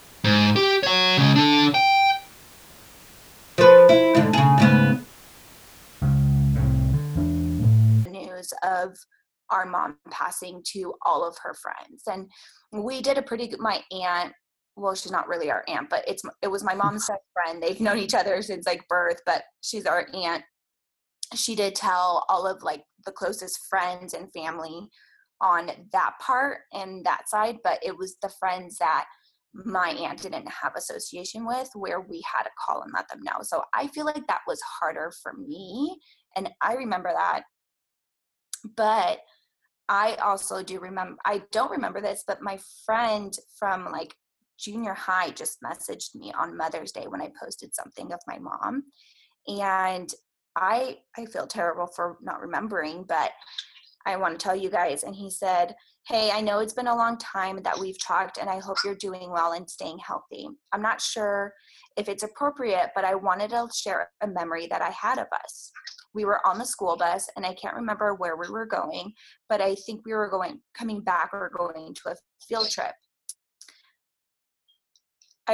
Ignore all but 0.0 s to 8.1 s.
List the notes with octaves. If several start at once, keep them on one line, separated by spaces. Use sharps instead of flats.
G#2
G4
C#5 F#5
C#3 G#3
D4 A4
G5
F3 B4
E4
G#2 D3
C#3 G#4
G#2 C#3 B3
C#2 C#3
C2 A2
D3
E2 D4
A2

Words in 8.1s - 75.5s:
news of our mom passing to all of her friends. And we did a pretty good my aunt well, she's not really our aunt, but it's it was my mom's best friend. They've known each other since like birth, but she's our aunt. She did tell all of like the closest friends and family on that part and that side, but it was the friends that my aunt didn't have association with where we had to call and let them know. So I feel like that was harder for me. And I remember that. But I also do remember, I don't remember this, but my friend from like junior high just messaged me on Mother's Day when I posted something of my mom. And I I feel terrible for not remembering, but I want to tell you guys. And he said, Hey, I know it's been a long time that we've talked, and I hope you're doing well and staying healthy. I'm not sure if it's appropriate, but I wanted to share a memory that I had of us. We were on the school bus, and I can't remember where we were going, but I think we were going coming back or going to a field trip. I